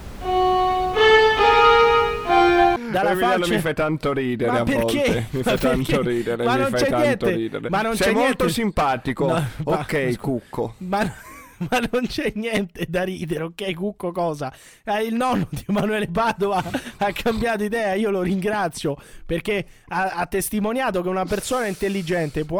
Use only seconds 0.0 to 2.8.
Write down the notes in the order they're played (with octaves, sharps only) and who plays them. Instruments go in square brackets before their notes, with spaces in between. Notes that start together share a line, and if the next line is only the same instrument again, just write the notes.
[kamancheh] F#4
A4
G#4 A#4
F4 G5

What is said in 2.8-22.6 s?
dalla Emiliano falce. mi fai tanto ridere Ma a perché? volte. Mi Ma fai tanto ridere. Ma non c'è niente. ridere. Ma non Sei c'è molto niente. simpatico. No, ma- ok, cucco. Ma, ma non c'è niente da ridere, ok? Cucco cosa? Eh, il nonno di Emanuele Padova ha cambiato idea, io lo ringrazio perché ha, ha testimoniato che una persona intelligente può